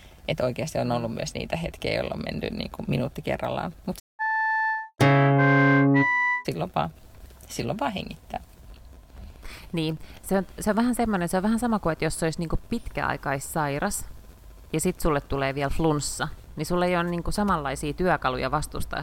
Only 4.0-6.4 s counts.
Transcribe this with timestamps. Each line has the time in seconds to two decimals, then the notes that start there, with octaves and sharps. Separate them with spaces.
4.20 A5
5.01 C#3 E4
5.38 C5
5.95 B5